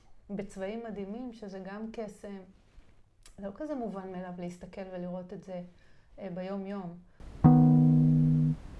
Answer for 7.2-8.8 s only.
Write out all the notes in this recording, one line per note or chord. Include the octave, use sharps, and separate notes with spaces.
D#3 B3